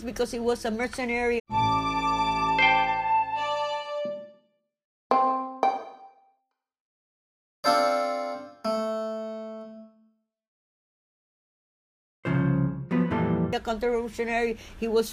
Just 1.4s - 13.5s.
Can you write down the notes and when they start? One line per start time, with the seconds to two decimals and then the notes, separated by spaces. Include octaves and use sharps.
1.50 A1 A5 D6
2.59 C5 G5
3.37 D5
5.11 C4
5.63 G5
7.64 C4 D4 F4 A4 C5 D5
8.65 A3
12.25 C2 G#2 C#3 F3 C5
12.91 F3 F#3 B3 B4
13.11 F2 A#2 E3 G3 A4 C6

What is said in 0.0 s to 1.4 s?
because he was a mercenary,